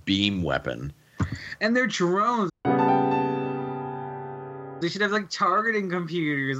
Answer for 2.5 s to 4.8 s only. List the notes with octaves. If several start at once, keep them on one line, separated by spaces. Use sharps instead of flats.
C#3 G3 B3 F#5
A5
G5
A5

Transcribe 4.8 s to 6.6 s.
They should have like targeting computers.